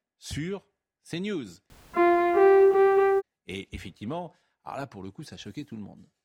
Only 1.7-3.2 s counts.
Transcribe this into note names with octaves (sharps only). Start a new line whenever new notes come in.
F4
G4
G4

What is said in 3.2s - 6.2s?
Et effectivement, alors là, pour le coup, ça choquait tout le monde.